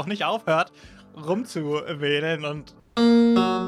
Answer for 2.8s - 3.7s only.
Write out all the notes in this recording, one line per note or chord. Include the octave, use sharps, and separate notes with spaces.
A#3
F#3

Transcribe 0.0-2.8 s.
auch nicht aufhört, rumzuwedeln und